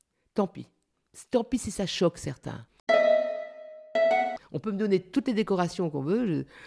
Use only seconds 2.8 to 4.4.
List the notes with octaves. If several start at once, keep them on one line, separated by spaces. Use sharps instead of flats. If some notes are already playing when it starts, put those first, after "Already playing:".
E5
D#5
E5
F#5